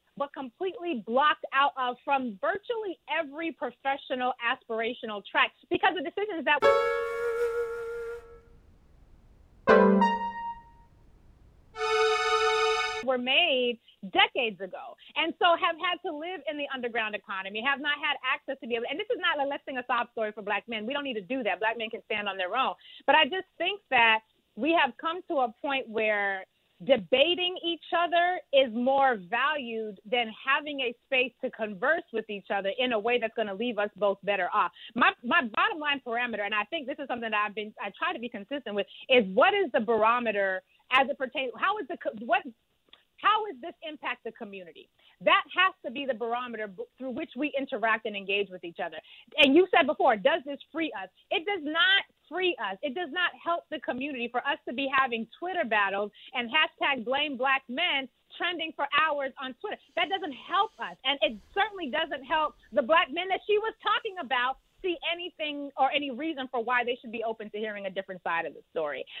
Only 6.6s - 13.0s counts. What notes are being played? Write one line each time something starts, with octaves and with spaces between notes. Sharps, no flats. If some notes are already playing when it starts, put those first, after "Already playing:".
A4 A#4 C#5
G3 A3 B4 C5
A#5
A4 F#5 D#6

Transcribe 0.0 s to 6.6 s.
but completely blocked out of from virtually every professional aspirational track because of decisions that